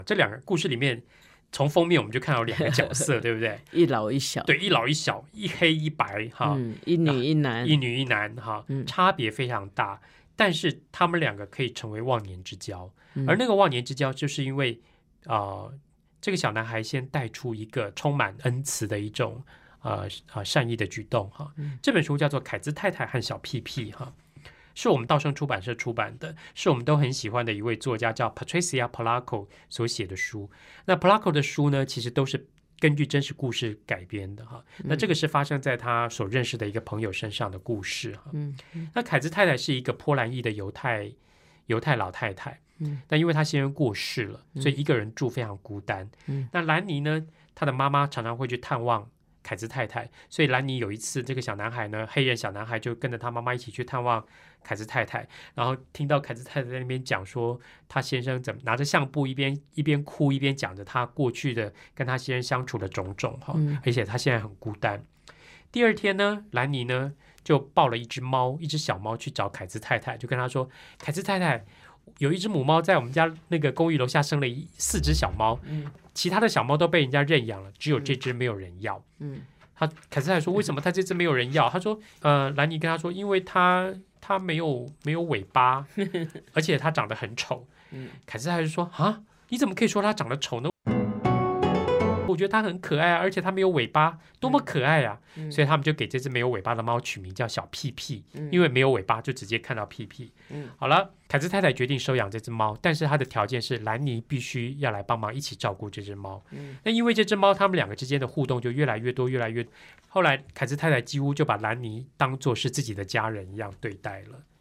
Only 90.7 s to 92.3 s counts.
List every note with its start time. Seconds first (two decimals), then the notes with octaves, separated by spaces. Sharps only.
90.87 B1 A2 G#3 B3
91.25 C#2 B2 F#3 C#4 F#4
91.62 F2 D3 F#3 B3 G#4
91.75 A4
91.88 B4
92.00 F#2 F3 A3 A4